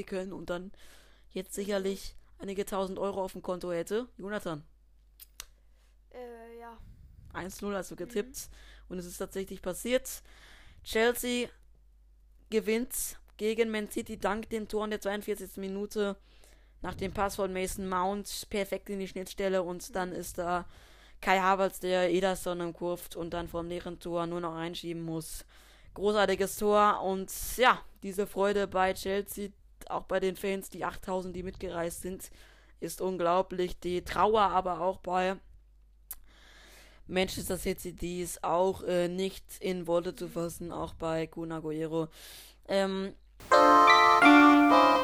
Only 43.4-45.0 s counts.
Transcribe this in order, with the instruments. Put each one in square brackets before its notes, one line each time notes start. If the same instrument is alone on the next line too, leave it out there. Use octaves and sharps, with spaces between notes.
[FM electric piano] D4 C5 [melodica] F4 A4 D#5
[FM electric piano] D6 B6
[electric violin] D4 [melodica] F#4 [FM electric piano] F5 D6
[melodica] C#4 E4 D#5 [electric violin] C5